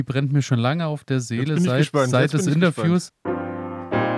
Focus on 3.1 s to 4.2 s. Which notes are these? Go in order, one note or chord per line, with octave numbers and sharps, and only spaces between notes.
G2 F3 C4 F4
A#2 G3 C4 D#4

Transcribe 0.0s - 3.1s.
die brennt mir schon lange auf der Seele seit, seit des Interviews.